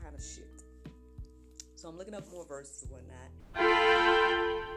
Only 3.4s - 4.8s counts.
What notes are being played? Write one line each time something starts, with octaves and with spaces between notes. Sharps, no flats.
F4 A4 G5 B5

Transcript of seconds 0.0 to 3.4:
kind of shifts. So I'm looking up more verses and whatnot,